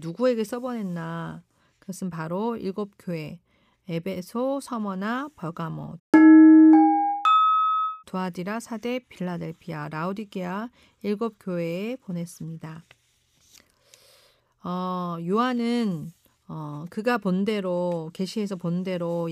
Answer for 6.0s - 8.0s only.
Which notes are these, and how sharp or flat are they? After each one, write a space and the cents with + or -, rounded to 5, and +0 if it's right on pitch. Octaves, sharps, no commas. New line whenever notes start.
D#4 +25
G#5 -45
D#6 +45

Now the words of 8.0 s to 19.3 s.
두아디라, 사대, 빌라델피아, 라우디게아 일곱 교회에 보냈습니다. 어, 요한은 어, 그가 본 대로 계시에서 본 대로